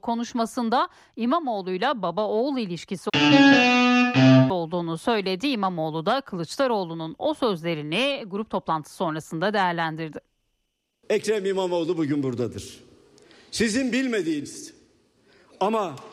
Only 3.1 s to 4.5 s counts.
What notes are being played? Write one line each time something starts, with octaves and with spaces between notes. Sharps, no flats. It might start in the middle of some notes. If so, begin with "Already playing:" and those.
D3
C#4
B3
C3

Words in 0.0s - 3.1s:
konuşmasında İmamoğlu'yla baba oğul ilişkisi